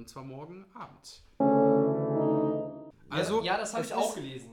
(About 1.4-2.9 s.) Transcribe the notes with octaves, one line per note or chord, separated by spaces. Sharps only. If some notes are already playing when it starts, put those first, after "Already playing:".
Already playing: D2 C#3 E3 A3 C#4
D#4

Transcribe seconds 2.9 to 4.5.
Also, ja, das habe ich auch ist- gelesen.